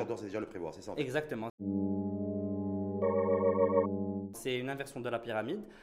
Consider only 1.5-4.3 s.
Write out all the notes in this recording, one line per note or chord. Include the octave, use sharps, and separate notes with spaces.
G2 G#3
A#4 C#5